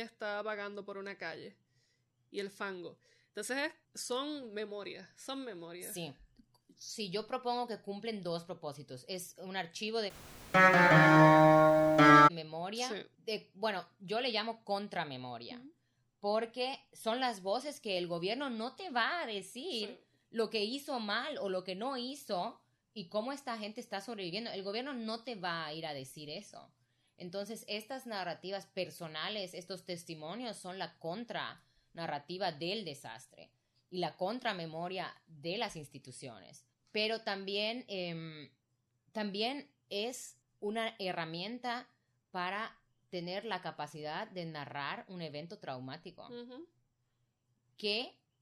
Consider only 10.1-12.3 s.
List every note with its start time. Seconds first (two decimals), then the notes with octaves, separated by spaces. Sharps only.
10.54 F#3
10.73 F3
10.91 D#3
11.98 D3